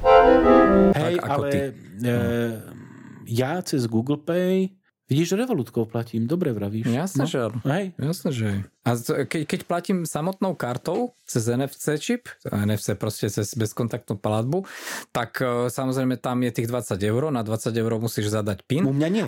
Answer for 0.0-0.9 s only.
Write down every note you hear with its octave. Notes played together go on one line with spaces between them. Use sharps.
A4 B4 C5 F5 G5 A#5
C4 E4 B4
B3 C4 E4 G4 G#4 E5
F3 G3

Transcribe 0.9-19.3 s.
Hej, tak ako ale ty. E, no. ja cez Google Pay Vidíš, revolútkou platím, dobre vravíš. Jasne, no? že Hej. Jasne, že A keď, keď platím samotnou kartou cez NFC čip, NFC proste cez bezkontaktnú platbu, tak uh, samozrejme tam je tých 20 eur, na 20 eur musíš zadať PIN. U mňa nie.